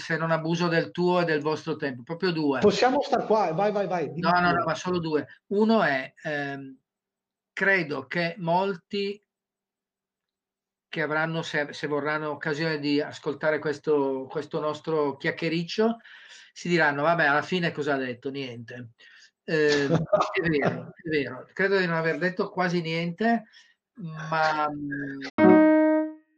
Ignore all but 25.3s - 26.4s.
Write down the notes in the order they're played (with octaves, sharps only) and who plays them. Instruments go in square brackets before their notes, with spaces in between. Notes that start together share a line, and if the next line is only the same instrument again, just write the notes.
[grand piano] D#4
F#3
D#4